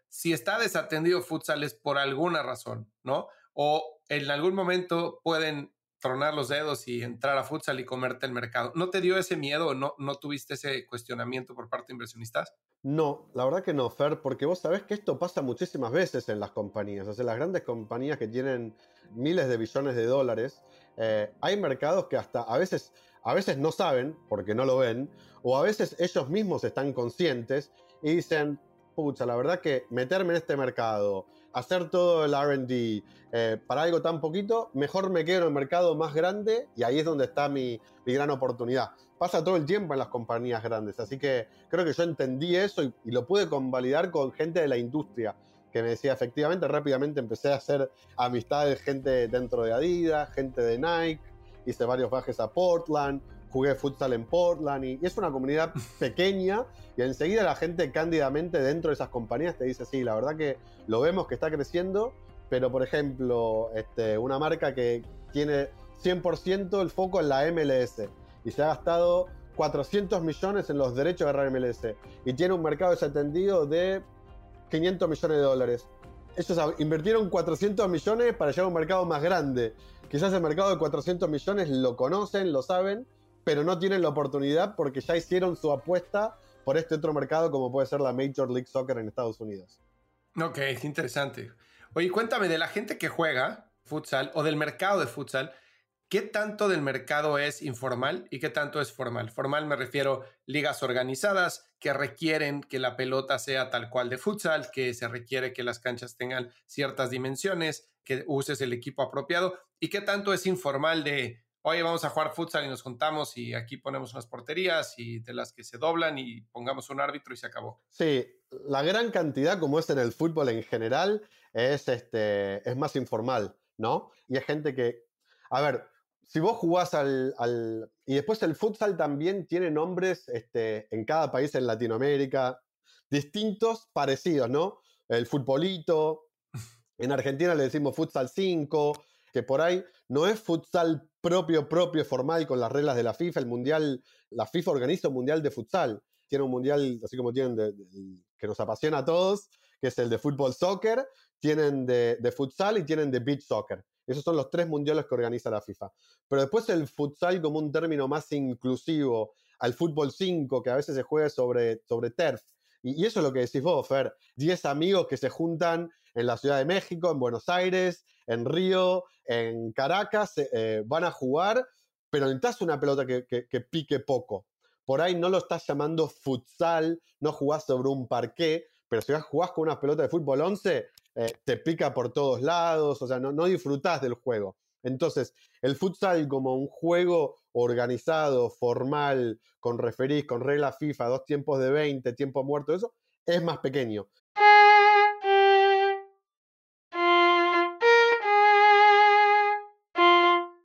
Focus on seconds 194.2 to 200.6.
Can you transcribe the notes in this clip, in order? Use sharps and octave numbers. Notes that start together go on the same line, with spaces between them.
G#4
G4
F4
A#4
G#4
F4